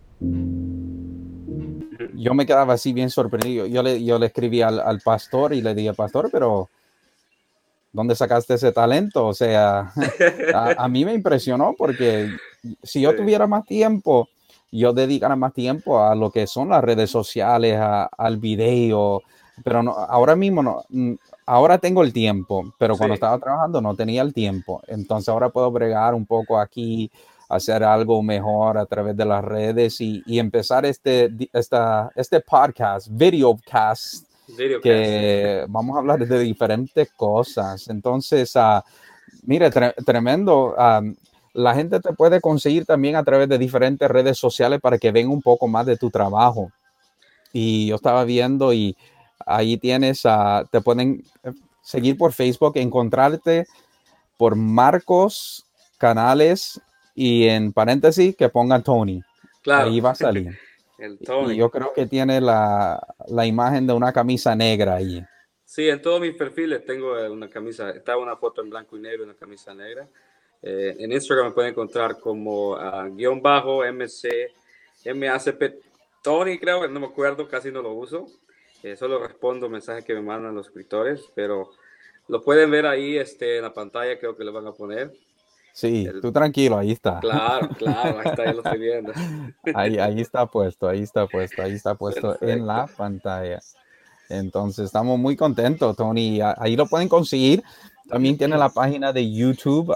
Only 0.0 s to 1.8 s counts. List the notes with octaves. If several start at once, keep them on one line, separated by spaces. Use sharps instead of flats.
F1 F2 C3 D#3
D#2 D3 F3 A#3 D#4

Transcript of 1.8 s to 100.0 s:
Yo me quedaba así bien sorprendido. Yo le, yo le escribí al, pastor y le dije, pastor, pero ¿dónde sacaste ese talento? O sea, a, mí me impresionó porque si yo tuviera más tiempo, yo dedicara más tiempo a lo que son las redes sociales, al video, pero no, ahora mismo no, ahora tengo el tiempo, pero cuando estaba trabajando no tenía el tiempo. Entonces ahora puedo bregar un poco aquí, hacer algo mejor a través de las redes y, empezar este, esta, este podcast, videocast, que vamos a hablar de diferentes cosas. Entonces, uh, mire, tremendo. Ah, la gente te puede conseguir también a través de diferentes redes sociales para que vean un poco más de tu trabajo. Y yo estaba viendo y Ahí tienes, te pueden eh, seguir por Facebook, encontrarte por Marcos Canales y en paréntesis que pongan Tony. Claro. Ahí va a salir. Y yo creo que tiene la, imagen de una camisa negra ahí. Sí, en todos mis perfiles tengo eh, una camisa, está una foto en blanco y negro una camisa negra. Eh, en Instagram me pueden encontrar como uh, guion bajo MC, MACP Tony, creo, no me acuerdo, casi no lo uso solo respondo mensajes que me mandan los escritores, pero lo pueden ver ahí este, en la pantalla, creo que lo van a poner. Sí, tú tranquilo, ahí está. Claro, claro, ahí está, lo estoy viendo. Ahí, ahí está puesto, ahí está puesto, ahí está puesto en la pantalla. Entonces, estamos muy contentos, Tony. Ahí lo pueden conseguir. También tiene la página de YouTube.